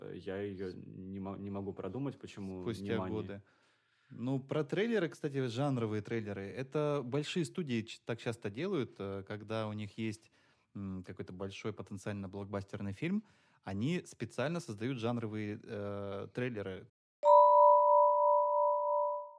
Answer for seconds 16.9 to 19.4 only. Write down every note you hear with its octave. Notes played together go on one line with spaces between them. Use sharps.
D5 A#5 B5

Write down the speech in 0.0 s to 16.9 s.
Я ее не, не могу продумать, почему Спустя «Внимание». годы. Ну, про трейлеры, кстати, жанровые трейлеры. Это большие студии так часто делают, э, когда у них есть какой-то большой потенциально блокбастерный фильм– они специально создают жанровые э, трейлеры.